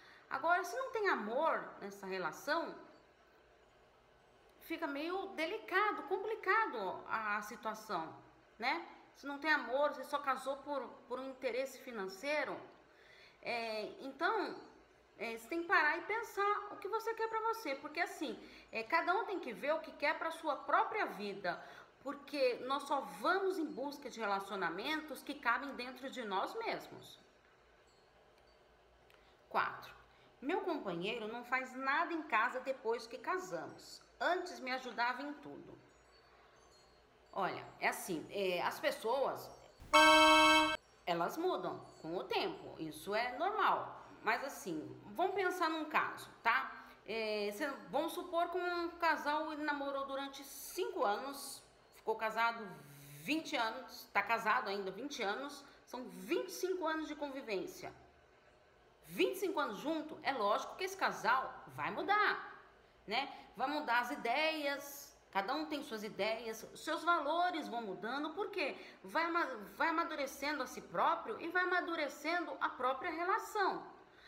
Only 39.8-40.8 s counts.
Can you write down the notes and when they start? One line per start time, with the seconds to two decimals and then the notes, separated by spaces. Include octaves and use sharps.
39.94 D#4 C#6 E6 G6